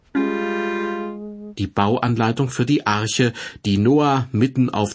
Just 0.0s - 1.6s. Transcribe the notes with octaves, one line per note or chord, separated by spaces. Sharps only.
G3 G#3 C#4 F4